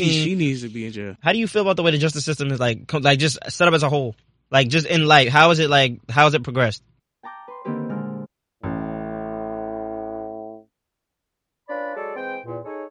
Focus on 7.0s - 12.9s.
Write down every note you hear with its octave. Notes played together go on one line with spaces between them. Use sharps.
G5 A5 A#5 D6 G6
B4 C6
D3 D#3 A#3 C4 G4 B4
A#2 D3 G#3 A#4 F6
A1 A2
C#4 D4 F4 B4 D5 B5
F#3 G#3 A4 C#5 D5
E3 G#3 C4 G5
E2 A#2
D#4 G#4 A4 C#5